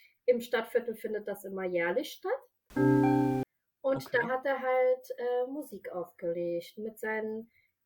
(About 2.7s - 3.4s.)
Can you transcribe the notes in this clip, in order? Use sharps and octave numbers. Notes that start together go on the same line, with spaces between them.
C3 D4
G5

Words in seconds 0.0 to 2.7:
im Stadtviertel findet das immer jährlich statt.